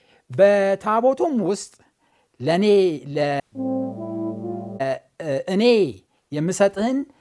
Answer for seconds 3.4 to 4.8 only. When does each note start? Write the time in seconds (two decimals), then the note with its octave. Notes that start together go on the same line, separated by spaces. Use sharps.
3.55 A2 G3 C4
3.99 E4
4.43 F4